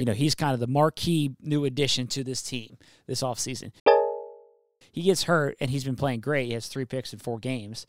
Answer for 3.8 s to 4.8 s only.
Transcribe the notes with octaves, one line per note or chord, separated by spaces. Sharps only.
G#4 A#4 C#5 D#5 G#5 A5